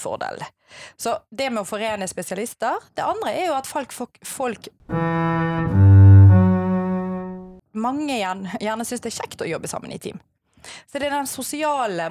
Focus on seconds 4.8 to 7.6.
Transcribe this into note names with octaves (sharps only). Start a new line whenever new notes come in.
E3
G2
F#3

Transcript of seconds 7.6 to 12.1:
mange gjerne, gjerne syns det er kjekt å jobbe sammen i team. Så det er den sosiale